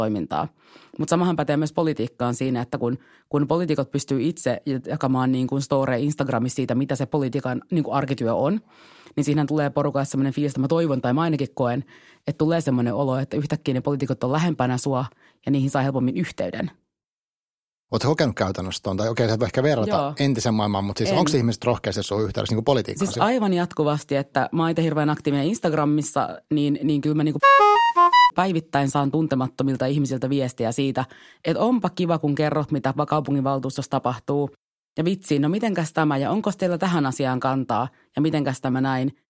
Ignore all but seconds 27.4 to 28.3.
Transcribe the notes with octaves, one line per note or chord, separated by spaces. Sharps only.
C#5
G#4
A#5
F4
B5